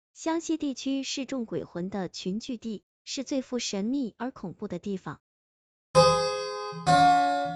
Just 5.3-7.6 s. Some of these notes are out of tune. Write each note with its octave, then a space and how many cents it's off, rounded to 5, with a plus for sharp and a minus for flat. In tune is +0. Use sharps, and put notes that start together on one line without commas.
G#4 +0 C5 -30
C#4 +40 F4 +45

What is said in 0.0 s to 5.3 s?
湘西地区是众鬼魂的群聚地，是最富神秘而恐怖的地方。